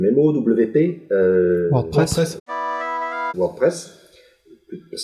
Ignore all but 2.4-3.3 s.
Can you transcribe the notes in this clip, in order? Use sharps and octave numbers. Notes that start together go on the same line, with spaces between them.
B3 E4 D5
E5
E5
F5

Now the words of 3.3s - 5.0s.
WordPress. Parce